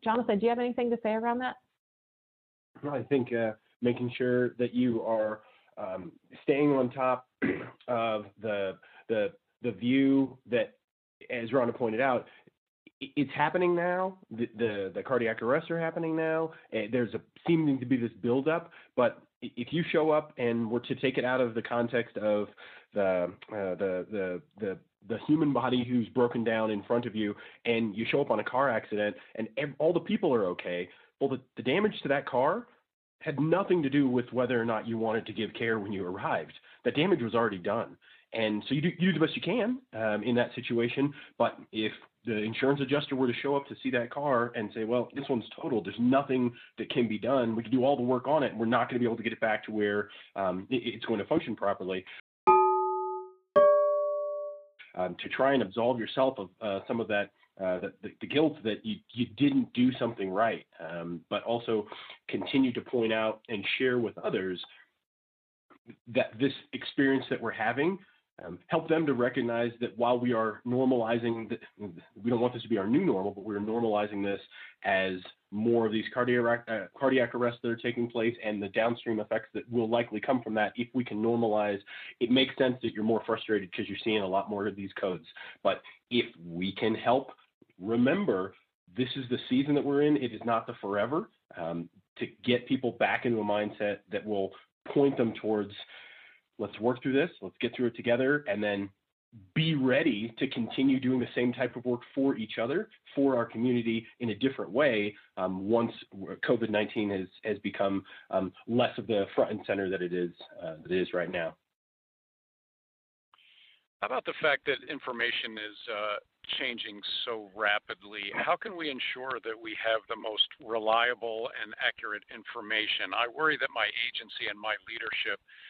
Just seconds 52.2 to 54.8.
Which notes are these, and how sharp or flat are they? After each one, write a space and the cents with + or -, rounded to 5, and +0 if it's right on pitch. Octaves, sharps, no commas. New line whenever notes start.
F#4 +20 A5 -25 D#6 +0
G#4 +0 D5 +0 C#6 +25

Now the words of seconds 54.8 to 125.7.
Um, to try and absolve yourself of uh, some of that uh, the, the, guilt that you, you didn't do something right, um, but also continue to point out and share with others that this experience that we're having um, help them to recognize that while we are normalizing, the, we don't want this to be our new normal, but we're normalizing this as more of these cardiac, uh, cardiac arrests that are taking place and the downstream effects that will likely come from that. If we can normalize, it makes sense that you're more frustrated because you're seeing a lot more of these codes. But if we can help, remember this is the season that we're in. It is not the forever. Um, to get people back into a mindset that will point them towards let's work through this, let's get through it together, and then be ready to continue doing the same type of work for each other, for our community in a different way um, once COVID 19 has, has become um, less of the front and center that it is, uh, that it is right now. How about the fact that information is uh, changing so rapidly? How can we ensure that we have the most reliable and accurate information? I worry that my agency and my leadership